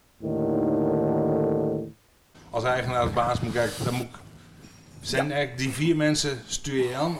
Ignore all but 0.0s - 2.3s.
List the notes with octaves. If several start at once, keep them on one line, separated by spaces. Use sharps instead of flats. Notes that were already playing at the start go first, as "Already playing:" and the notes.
D#2 A2 D3 D#3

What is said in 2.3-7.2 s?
als eigenaar, als baas, moet eigenlijk, daar moet ik, zijn eigenlijk die vier mensen stuur je aan?